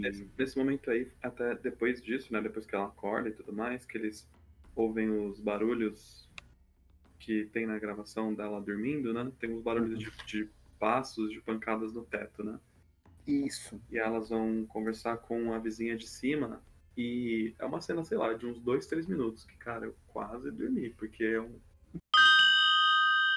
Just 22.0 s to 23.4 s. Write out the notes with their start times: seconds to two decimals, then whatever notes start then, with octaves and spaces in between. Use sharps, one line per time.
22.14 D#6 G6 G7
22.25 G7
22.39 F#7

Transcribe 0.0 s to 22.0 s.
Nesse, nesse, momento aí, até depois disso, né? Depois que ela acorda e tudo mais, que eles ouvem os barulhos que tem na gravação dela dormindo, né? Tem uns barulhos de, de passos, de pancadas no teto, né? Isso. E elas vão conversar com a vizinha de cima e é uma cena, sei lá, de uns dois, três minutos, que, cara, eu quase dormi, porque é um...